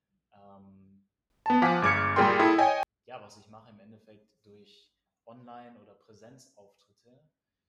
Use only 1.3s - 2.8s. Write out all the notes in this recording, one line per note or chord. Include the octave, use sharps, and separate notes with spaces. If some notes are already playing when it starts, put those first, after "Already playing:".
B3 A5
F3 F5 F#5 G#5 D6 B6
G1 G#3 D6 F6 G#6 C#7
A#2 G3 G#4 A#4 G5 C6
E4 A4 D#6
C#5 D#5 G5 G#5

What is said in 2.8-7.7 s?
ja, was ich mache im Endeffekt durch Online- oder Präsenzauftritte